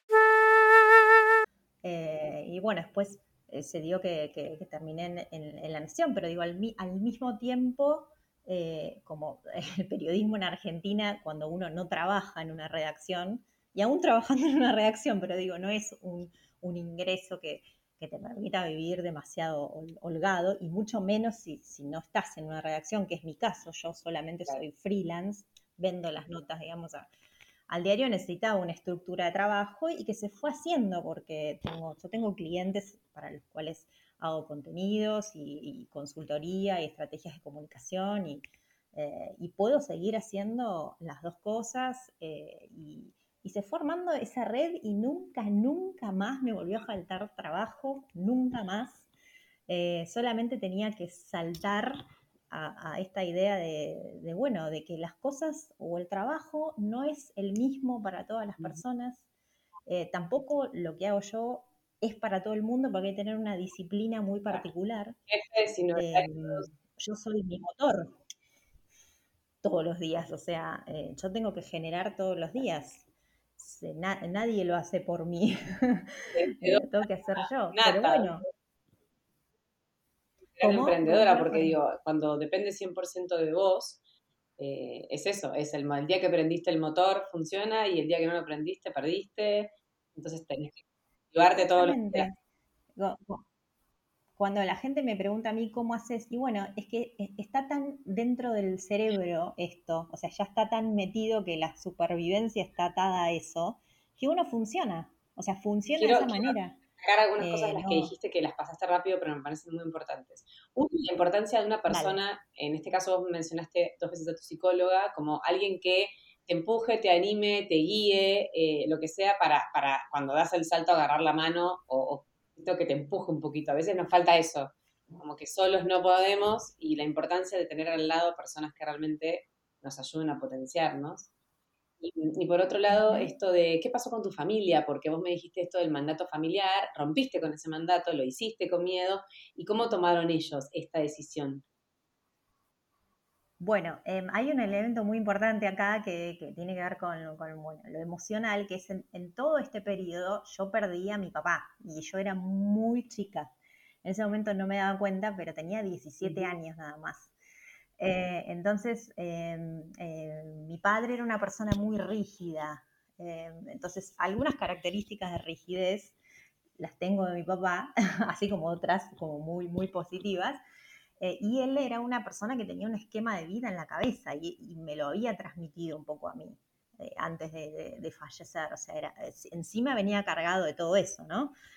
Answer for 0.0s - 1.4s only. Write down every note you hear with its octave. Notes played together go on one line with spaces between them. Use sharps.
A4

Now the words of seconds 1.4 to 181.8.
Eh, y bueno, después eh, se dio que, terminé en, La Nación, pero digo, al, al mismo tiempo eh, como el periodismo en Argentina, cuando uno no trabaja en una redacción, y aún trabajando en una redacción, pero digo, no es un, ingreso que, te permita vivir demasiado holgado, y mucho menos si, no estás en una redacción, que es mi caso, yo solamente soy freelance, vendo las notas, digamos, al diario necesitaba una estructura de trabajo y que se fue haciendo porque tengo, yo tengo clientes para los cuales hago contenidos y, consultoría y estrategias de comunicación y, eh, puedo seguir haciendo las dos cosas eh, y, se fue formando esa red y nunca, nunca más me volvió a faltar trabajo, nunca más. Eh, solamente tenía que saltar a, esta idea de, bueno, de que las cosas o el trabajo no es el mismo para todas las personas. tampoco lo que hago yo es para todo el mundo porque hay que tener una disciplina muy particular. Eh, yo soy mi motor todos los días, o sea, eh, yo tengo que generar todos los días. Nadie lo hace por mí, lo tengo que hacer yo. Pero bueno. Emprendedora, porque digo, cuando depende 100% de vos, eh, es eso, es el, el día que prendiste el motor funciona y el día que no lo prendiste perdiste, entonces tenés que cuando la gente me pregunta a mí cómo haces, y bueno, es que e, está tan dentro del cerebro esto, o sea, ya está tan metido que la supervivencia está atada a eso, que uno funciona, o sea, funciona de esa manera. algunas cosas en las que eh, dijiste que las pasaste rápido, pero me parecen muy importantes. Una, la importancia de una persona, en este caso vos mencionaste dos veces a tu psicóloga, como alguien que te empuje, te anime, te guíe, eh, lo que sea, para, para cuando das el salto agarrar la mano o, o que te empuje un poquito. A veces nos falta eso, como que solos no podemos y la importancia de tener al lado personas que realmente nos ayuden a potenciarnos. Y, por otro lado, esto de qué pasó con tu familia, porque vos me dijiste esto del mandato familiar, rompiste con ese mandato, lo hiciste con miedo, y cómo tomaron ellos esta decisión. Bueno, em, hay un elemento muy importante acá que, tiene que ver con, lo emocional, que es en, todo este periodo yo perdí a mi papá y yo era muy chica. En ese momento no me daba cuenta, pero tenía 17 años nada más. Eh, entonces, em, em, mi padre era una persona muy rígida. Entonces, algunas características de rigidez las tengo de mi papá, así como otras como muy, muy positivas. Eh, y él era una persona que tenía un esquema de vida en la cabeza y, me lo había transmitido un poco a mí eh, antes de, fallecer. O sea, era, encima venía cargado de todo eso, ¿no?